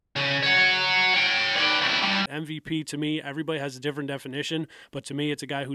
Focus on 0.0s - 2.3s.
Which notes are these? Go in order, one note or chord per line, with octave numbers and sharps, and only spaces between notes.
C#3
C#5 F#5
C#5 G5
B4 D5
C#2 E4
G2 G3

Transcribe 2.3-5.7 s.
MVP to me, everybody has a different definition, but to me, it's a guy who